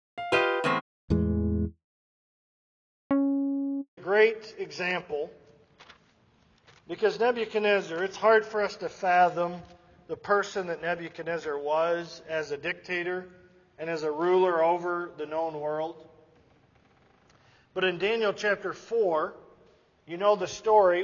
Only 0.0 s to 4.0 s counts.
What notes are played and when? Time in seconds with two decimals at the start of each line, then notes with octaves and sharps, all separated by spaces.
0.18 F5
0.32 F4 G4 B4 D#5 F6
0.64 E2 A2 C4
1.10 E2 A2 E3 G#3
3.11 C#4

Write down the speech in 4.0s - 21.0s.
great example because Nebuchadnezzar, it's hard for us to fathom the person that Nebuchadnezzar was as a dictator and as a ruler over the known world. But in Daniel chapter 4, you know the story